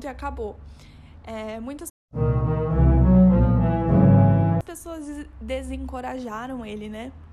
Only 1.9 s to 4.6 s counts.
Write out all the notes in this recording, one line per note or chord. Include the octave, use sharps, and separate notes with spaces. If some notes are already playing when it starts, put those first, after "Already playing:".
C2 A#2 D#3
D#3
C2 B2 E3
F#3
B1 A#2 F3
E3
G#1 F#2 C#3 E3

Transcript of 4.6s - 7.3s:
pessoas desencorajaram ele, né,